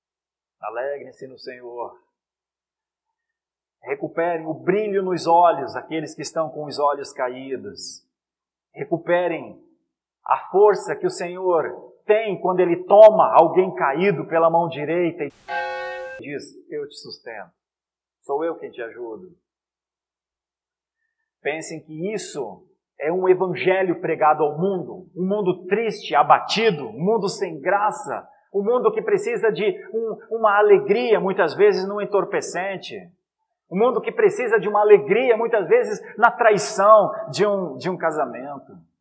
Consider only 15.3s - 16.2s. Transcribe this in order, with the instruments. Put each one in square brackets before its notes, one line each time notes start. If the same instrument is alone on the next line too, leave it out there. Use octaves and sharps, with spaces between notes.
[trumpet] F#4 [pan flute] C5 [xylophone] F5 G6 [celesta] G#5 C7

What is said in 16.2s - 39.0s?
diz: Eu te sustento. Sou eu quem te ajudo. Pensem que isso é um evangelho pregado ao mundo, um mundo triste, abatido, um mundo sem graça, um mundo que precisa de um, uma alegria, muitas vezes, no entorpecente. Um mundo que precisa de uma alegria, muitas vezes, na traição de um, de um casamento.